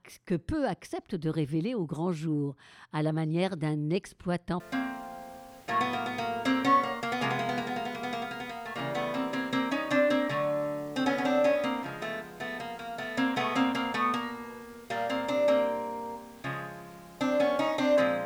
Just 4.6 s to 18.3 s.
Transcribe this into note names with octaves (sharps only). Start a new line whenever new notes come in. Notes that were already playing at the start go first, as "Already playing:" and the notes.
Already playing: F3 A3
A#3 C4
A2 F#3 A3 A#3
B3
A#3
B3
A#3
A#3 C4
B3 C#4
A#3
A#3
B3
C3 F3 G#3 A#3
B3
A#3
B3
A#3
B3
A#3
B3
A#3
B3
A#3
B3
A#3
B3
A#3
A3
C#3 E3 G3 A#3
A3 B3
A#3 C4
A#3 C4
A#3 C4
C#4 D#4
C4 D4
A#3 C4
D3 F#3 A3
C4
B3 C#4
C#4
C4 D4
B3 C#4
A#3 C4
C#3 F3 G#3
A3 B3
A3 B3
A#3
A#3
A3 B3
A#3 C4
B2 G#3 A3 B3
A#3 C4
A#3 C4
A3 B3
A#3
A#2 G3 A#3
A#3 C4
C4 D4
A#3 C4
C#3 F3 G#3
C4 D4
B3 C#4
C#4 D#4
C4 D4
A#2 F3 G#3 C4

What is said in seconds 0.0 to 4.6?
que peu acceptent de révéler au grand jour, à la manière d'un exploitant